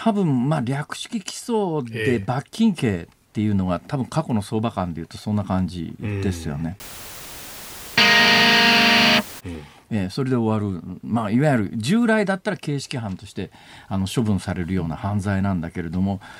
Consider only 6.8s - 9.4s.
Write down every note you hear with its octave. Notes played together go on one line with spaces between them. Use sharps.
G#3 A#3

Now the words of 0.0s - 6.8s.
多分まあ略式起訴ええ。で罰金刑っていうのが多分過去の相場感でいうとそんな感じですよね。